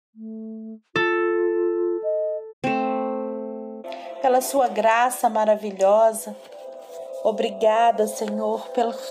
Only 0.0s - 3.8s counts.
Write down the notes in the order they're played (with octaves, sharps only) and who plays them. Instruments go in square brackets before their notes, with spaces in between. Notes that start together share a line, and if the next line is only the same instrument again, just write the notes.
[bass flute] A3
[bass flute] F4 [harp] A4
[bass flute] D#5
[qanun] A3 C4